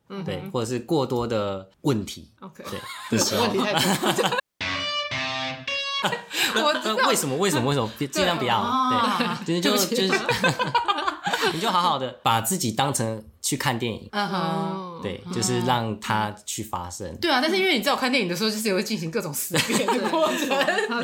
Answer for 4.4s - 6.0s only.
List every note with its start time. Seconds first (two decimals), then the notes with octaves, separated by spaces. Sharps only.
4.61 F#2
4.75 D5
5.12 C3
5.68 C#5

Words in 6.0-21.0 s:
我为什么？为什么？为什么？尽量不要。对，就是就就是，你就好好的把自己当成去看电影。嗯哼，对，就是让它去发生。对啊，但是因为你知道我看电影的时候，就是也会进行各种思辨的过程。